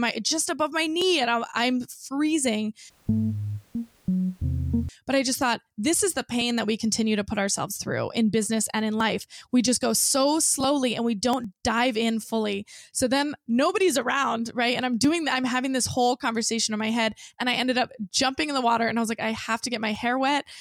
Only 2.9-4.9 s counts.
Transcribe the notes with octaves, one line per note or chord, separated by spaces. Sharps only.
G#2 A3
A#3
F#3
E2 C3
A#3